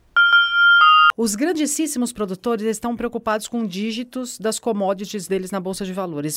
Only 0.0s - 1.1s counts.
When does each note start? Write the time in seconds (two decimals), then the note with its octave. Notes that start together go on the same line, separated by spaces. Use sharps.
0.17 F6
0.33 F6
0.81 D#6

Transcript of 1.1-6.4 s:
Os grandíssimos produtores estão preocupados com dígitos das commodities deles na bolsa de valores.